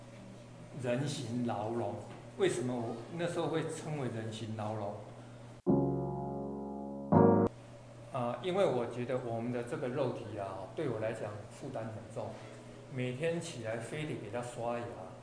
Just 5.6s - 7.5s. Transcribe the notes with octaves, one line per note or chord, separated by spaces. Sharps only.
C#2 C#3 F#3 C#4 F4
G#1 G#2 F#3 A#3